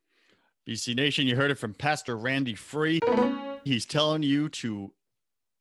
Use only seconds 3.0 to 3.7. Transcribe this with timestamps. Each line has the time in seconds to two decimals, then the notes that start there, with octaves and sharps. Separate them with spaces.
3.02 A#4
3.07 B3
3.12 A3
3.17 B3
3.22 C#4